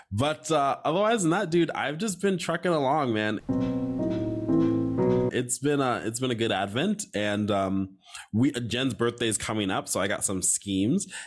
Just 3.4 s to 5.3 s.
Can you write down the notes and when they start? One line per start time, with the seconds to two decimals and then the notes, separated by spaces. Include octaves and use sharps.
3.49 B2 F#3 C4
3.98 A2 F#3 D#4
4.48 A2 E3 C4
4.98 B2 F#3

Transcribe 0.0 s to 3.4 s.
But uh, otherwise than that, dude, I've just been trucking along, man.